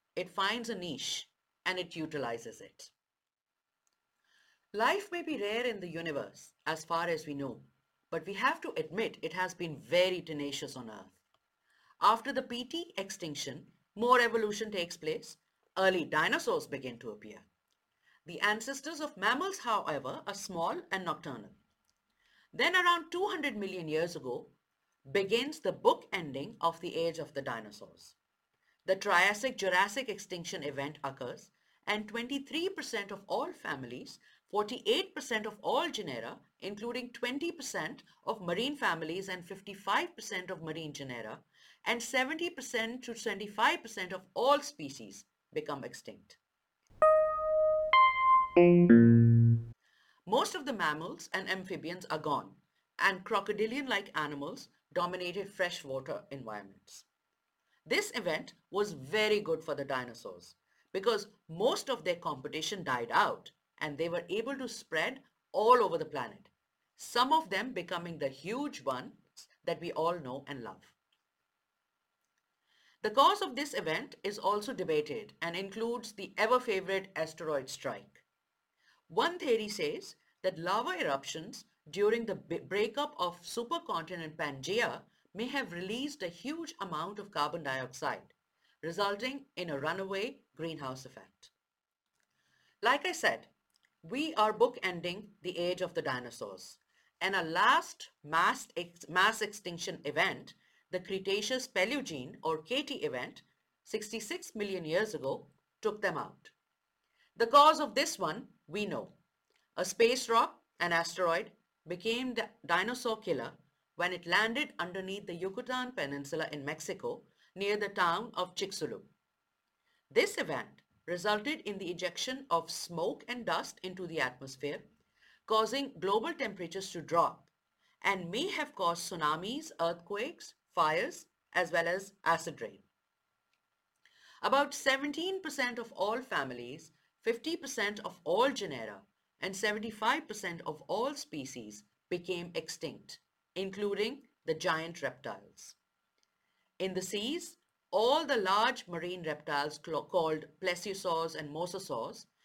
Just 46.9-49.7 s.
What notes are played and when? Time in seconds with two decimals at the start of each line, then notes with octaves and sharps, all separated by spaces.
47.02 D#5
47.93 C6
48.57 F3
48.90 A#2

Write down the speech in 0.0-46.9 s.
It finds a niche and it utilizes it. Life may be rare in the universe, as far as we know, but we have to admit it has been very tenacious on Earth. After the PT extinction, more evolution takes place. Early dinosaurs begin to appear. The ancestors of mammals, however, are small and nocturnal. Then around 200 million years ago begins the book ending of the age of the dinosaurs. The Triassic-Jurassic extinction event occurs and 23% of all families, 48% of all genera, including 20% of marine families and 55% of marine genera, and 70% to 25% of all species become extinct.